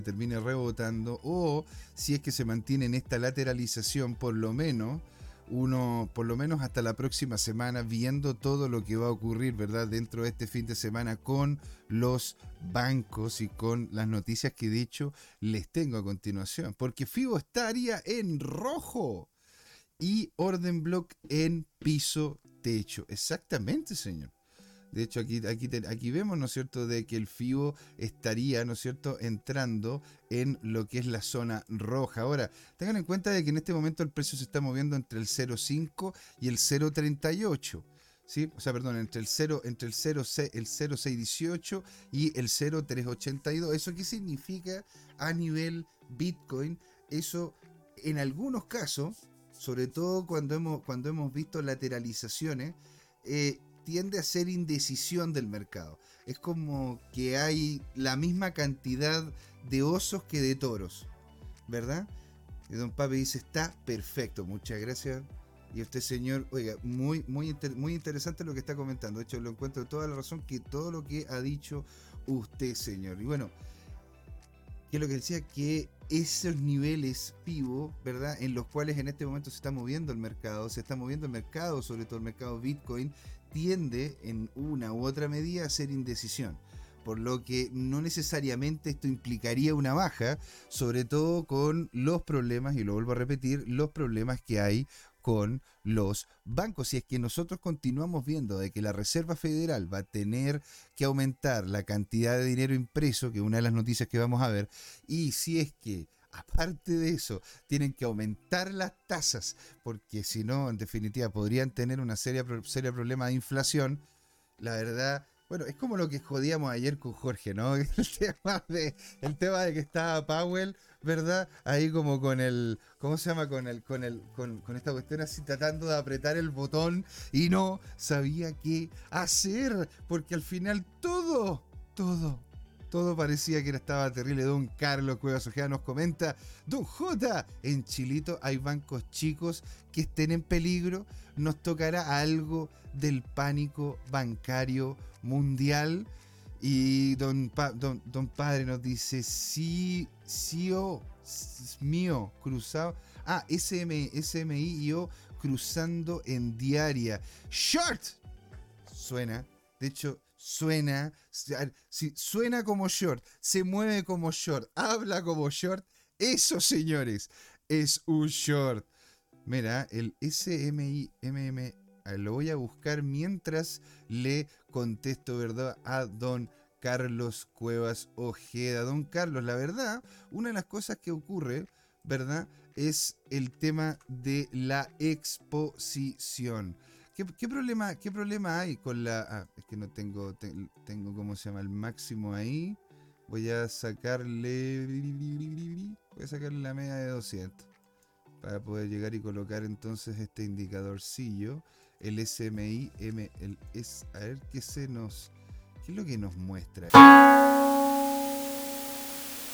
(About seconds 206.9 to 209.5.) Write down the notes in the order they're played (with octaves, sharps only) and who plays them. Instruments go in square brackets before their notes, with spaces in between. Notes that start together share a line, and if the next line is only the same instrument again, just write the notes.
[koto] B3 C#4 B4 C#5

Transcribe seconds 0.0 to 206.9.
termine rebotando, o si es que se mantiene en esta lateralización, por lo menos, uno, por lo menos hasta la próxima semana, viendo todo lo que va a ocurrir, ¿verdad? Dentro de este fin de semana con los bancos y con las noticias que de hecho les tengo a continuación. Porque FIBO estaría en rojo y orden block en piso techo. Exactamente, señor. De hecho, aquí, aquí, aquí vemos, ¿no es cierto?, de que el FIBO estaría, ¿no es cierto?, entrando en lo que es la zona roja. Ahora, tengan en cuenta de que en este momento el precio se está moviendo entre el 0,5 y el 0,38. ¿Sí? O sea, perdón, entre el 0, entre el 0,6, el 0,618 y el 0,382. ¿Eso qué significa a nivel Bitcoin? Eso en algunos casos sobre todo cuando hemos, cuando hemos visto lateralizaciones, eh, tiende a ser indecisión del mercado. Es como que hay la misma cantidad de osos que de toros, ¿verdad? Y don Pape dice, está perfecto, muchas gracias. Y este señor, oiga, muy, muy, muy interesante lo que está comentando. De hecho, lo encuentro toda la razón que todo lo que ha dicho usted, señor. Y bueno, que lo que decía, que esos niveles vivo, ¿verdad? En los cuales en este momento se está moviendo el mercado, se está moviendo el mercado, sobre todo el mercado Bitcoin, tiende en una u otra medida a ser indecisión. Por lo que no necesariamente esto implicaría una baja, sobre todo con los problemas, y lo vuelvo a repetir, los problemas que hay con los bancos. Si es que nosotros continuamos viendo de que la Reserva Federal va a tener que aumentar la cantidad de dinero impreso, que es una de las noticias que vamos a ver, y si es que aparte de eso, tienen que aumentar las tasas, porque si no, en definitiva, podrían tener una seria, seria problema de inflación, la verdad bueno, es como lo que jodíamos ayer con Jorge, ¿no? El tema de, el tema de que estaba Powell, ¿verdad? Ahí como con el, ¿cómo se llama? Con el, con el, con, con esta cuestión así tratando de apretar el botón y no sabía qué hacer, porque al final todo, todo, todo parecía que estaba terrible. Don Carlos Cuevas Ojeda nos comenta, Don J, en Chilito hay bancos chicos que estén en peligro. Nos tocará algo del pánico bancario mundial. Y don, don, don Padre nos dice, sí, sí, o, mío, cruzado. Ah, SM, SMI y yo cruzando en diaria. Short. Suena. De hecho, suena, suena como short, se mueve como short, habla como short, eso señores, es un short. Mira, el SMIMM lo voy a buscar mientras le contesto, ¿verdad? A don Carlos Cuevas Ojeda. Don Carlos, la verdad, una de las cosas que ocurre, ¿verdad? Es el tema de la exposición. ¿Qué, problema, ¿Qué problema hay con la... Ah, es que no tengo, tengo, ¿cómo se llama? El máximo ahí. Voy a sacarle... Voy a sacarle la media de 200. Para poder llegar y colocar entonces este indicadorcillo. El SMI, M, a ver qué se nos... ¿Qué es lo que nos muestra